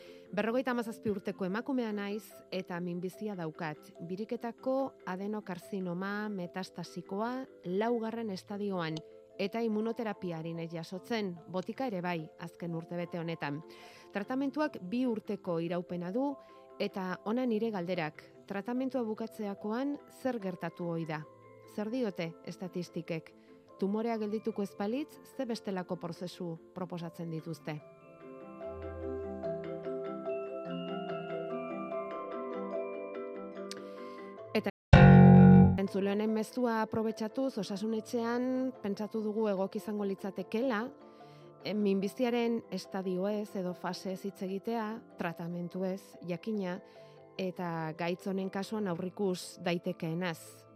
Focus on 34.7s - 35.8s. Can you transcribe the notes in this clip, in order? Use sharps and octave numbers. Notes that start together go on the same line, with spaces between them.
F#1